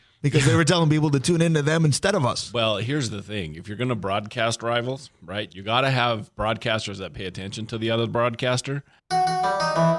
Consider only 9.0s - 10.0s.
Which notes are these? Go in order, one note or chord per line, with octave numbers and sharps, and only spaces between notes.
F#4
F#4
G3
D#4
E3